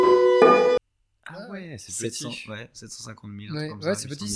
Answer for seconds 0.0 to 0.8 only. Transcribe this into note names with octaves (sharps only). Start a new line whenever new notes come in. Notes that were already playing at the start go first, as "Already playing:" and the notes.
Already playing: F#4 B4
A4